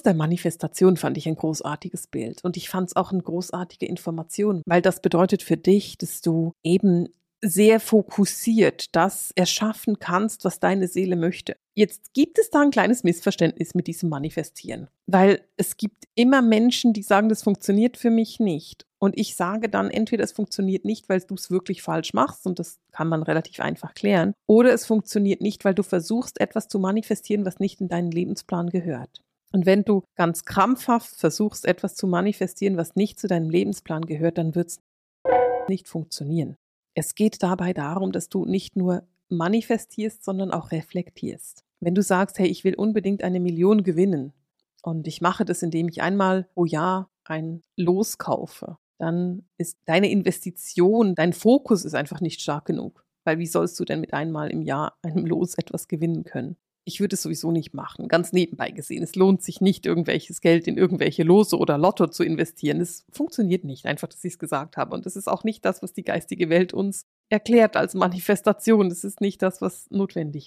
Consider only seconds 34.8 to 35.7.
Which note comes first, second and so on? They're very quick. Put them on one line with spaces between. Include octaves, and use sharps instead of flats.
C5 B4 F#5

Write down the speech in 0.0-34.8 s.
der Manifestation fand ich ein großartiges Bild und ich fand es auch eine großartige Information, weil das bedeutet für dich, dass du eben sehr fokussiert das erschaffen kannst, was deine Seele möchte. Jetzt gibt es da ein kleines Missverständnis mit diesem Manifestieren, weil es gibt immer Menschen, die sagen, das funktioniert für mich nicht. Und ich sage dann, entweder es funktioniert nicht, weil du es wirklich falsch machst, und das kann man relativ einfach klären, oder es funktioniert nicht, weil du versuchst, etwas zu manifestieren, was nicht in deinen Lebensplan gehört. Und wenn du ganz krampfhaft versuchst, etwas zu manifestieren, was nicht zu deinem Lebensplan gehört, dann wird es